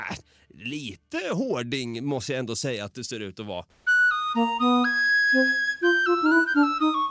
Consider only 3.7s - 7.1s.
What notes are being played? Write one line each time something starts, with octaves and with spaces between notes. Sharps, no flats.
F#6
D#6
A#3 A#5
B3 D#6
G#6
C4
F4 G6
F4 E6
D#4
F6
E4 F#6
G6
D4 F6
E6
D#4 D#6
C#6